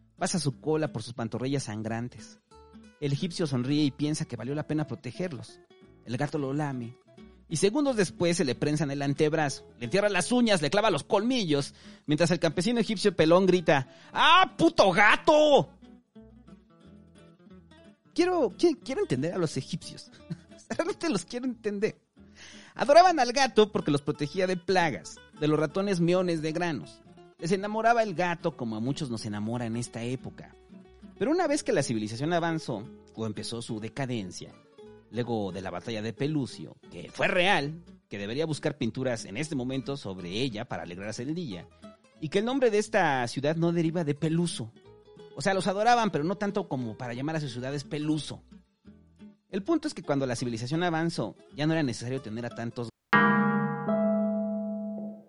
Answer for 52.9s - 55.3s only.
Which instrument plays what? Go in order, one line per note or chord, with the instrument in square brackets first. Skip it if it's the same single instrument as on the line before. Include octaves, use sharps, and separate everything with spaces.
[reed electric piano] D3 G3 G#3 [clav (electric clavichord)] E3 A#3
[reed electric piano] G#3 E5